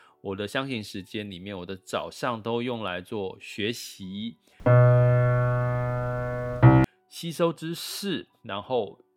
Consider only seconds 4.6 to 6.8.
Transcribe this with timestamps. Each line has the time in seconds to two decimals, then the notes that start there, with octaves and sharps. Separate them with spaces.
4.66 B2
6.63 C2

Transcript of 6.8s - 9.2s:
吸收知识，然后。